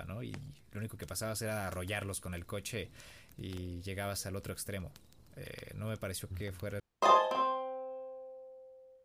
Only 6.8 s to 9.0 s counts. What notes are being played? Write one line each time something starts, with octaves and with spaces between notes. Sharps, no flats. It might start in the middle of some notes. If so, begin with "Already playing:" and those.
C5 D#5 G#5 A5
C4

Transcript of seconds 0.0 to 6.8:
¿no? Y lo único que pasabas era arrollarlos con el coche y llegabas al otro extremo. Eh, no me pareció que fuera